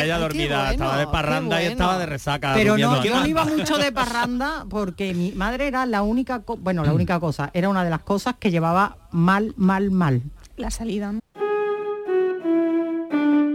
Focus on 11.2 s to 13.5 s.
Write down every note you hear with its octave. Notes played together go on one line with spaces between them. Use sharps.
G#4
F#4
E4
D4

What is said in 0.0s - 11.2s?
ella dormida, bueno, estaba de parranda y estaba de resaca. Pero no, yo no iba mucho de parranda porque mi madre era la única, bueno, la única cosa, era una de las cosas que llevaba mal, mal, mal. La salida, ¿no?